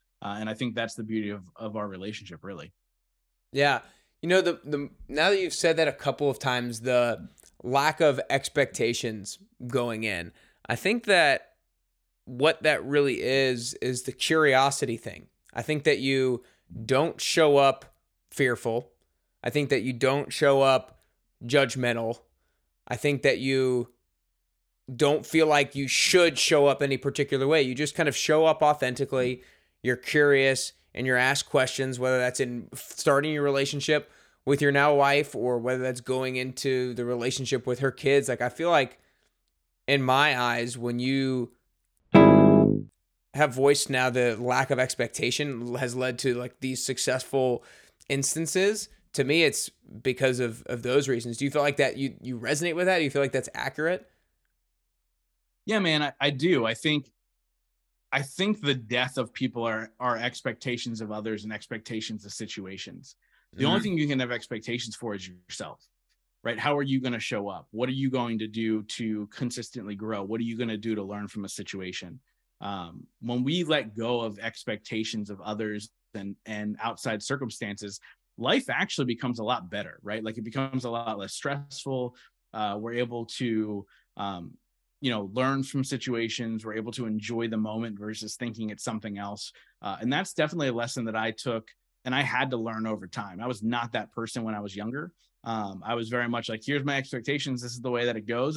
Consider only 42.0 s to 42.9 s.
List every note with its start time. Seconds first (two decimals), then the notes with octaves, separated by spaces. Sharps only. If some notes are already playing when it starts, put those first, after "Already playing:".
42.15 G#1 G3 E4 G#4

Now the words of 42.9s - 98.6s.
have voiced now the lack of expectation has led to like these successful instances to me it's because of of those reasons do you feel like that you you resonate with that do you feel like that's accurate yeah, man, I, I do. I think I think the death of people are are expectations of others and expectations of situations. The mm-hmm. only thing you can have expectations for is yourself. Right? How are you going to show up? What are you going to do to consistently grow? What are you going to do to learn from a situation? Um, when we let go of expectations of others and and outside circumstances, life actually becomes a lot better, right? Like it becomes a lot less stressful. Uh, we're able to um, you know learn from situations. We're able to enjoy the moment versus thinking it's something else. Uh, and that's definitely a lesson that i took and i had to learn over time. I was not that person when i was younger. Um, i was very much like here's my expectations. This is the way that it goes.